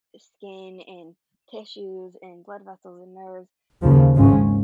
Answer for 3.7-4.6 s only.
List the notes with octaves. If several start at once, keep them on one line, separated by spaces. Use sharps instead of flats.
D#2 C#3 F3
G#1 G#2 F3 G#3 C#4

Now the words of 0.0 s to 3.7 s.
skin and tissues and blood vessels and nerves,